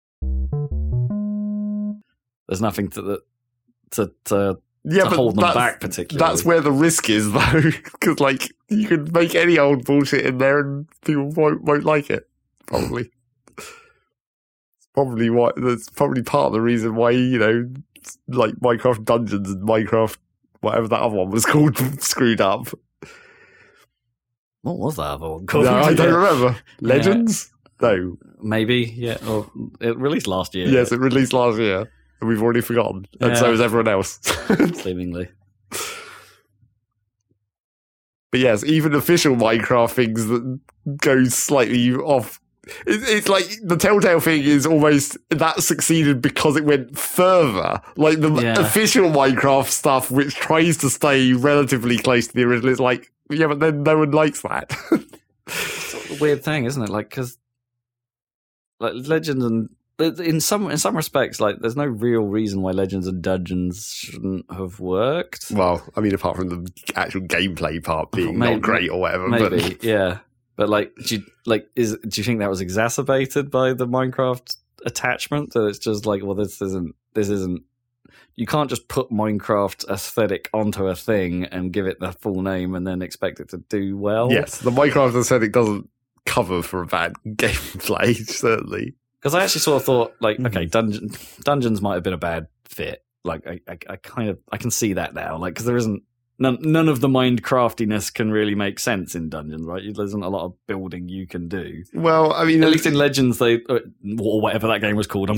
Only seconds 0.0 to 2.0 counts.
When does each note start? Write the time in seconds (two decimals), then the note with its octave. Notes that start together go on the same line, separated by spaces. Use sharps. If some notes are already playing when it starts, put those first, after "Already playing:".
0.22 C2
0.53 D3
0.71 D2
0.92 B2
1.10 G#3